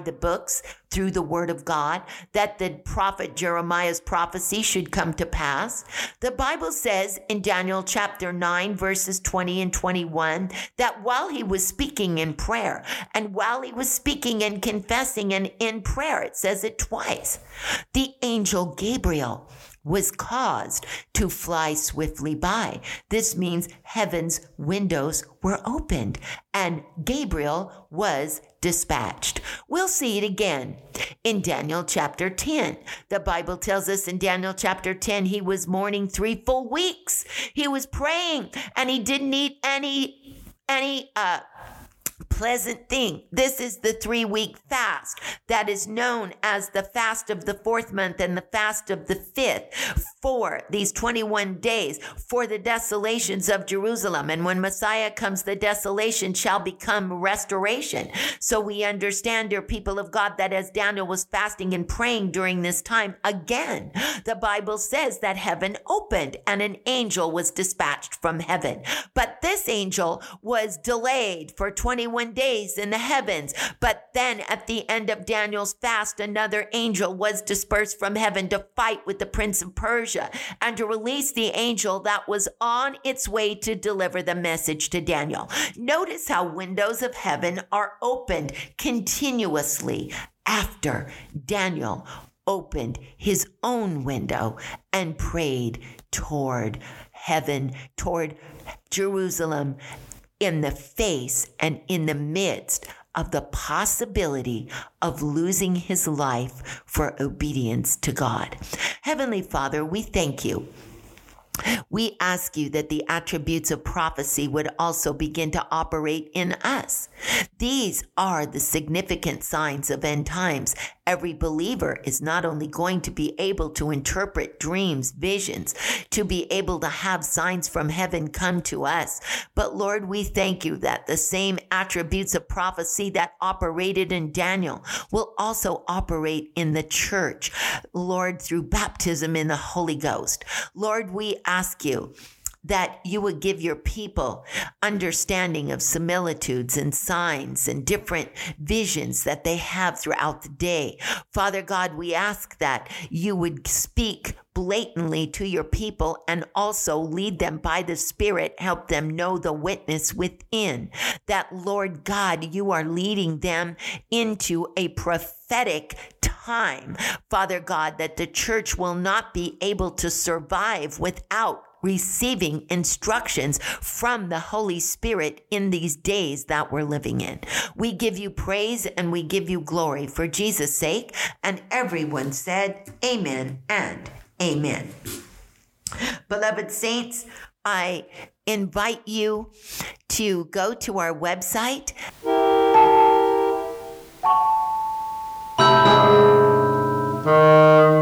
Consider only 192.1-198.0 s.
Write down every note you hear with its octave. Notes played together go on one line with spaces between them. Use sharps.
E4 G4 A#4
A5
F#5 A5 C#6
A2 C3 B5 E6 G6
G#2 D4 G#4 E6
D#3